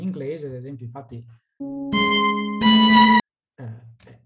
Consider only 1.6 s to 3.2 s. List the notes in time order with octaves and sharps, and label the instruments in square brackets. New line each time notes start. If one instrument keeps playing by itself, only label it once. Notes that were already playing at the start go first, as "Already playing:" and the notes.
Already playing: [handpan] C#4
[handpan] G#3 [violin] C6
[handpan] A3 [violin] B5
[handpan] A3
A#3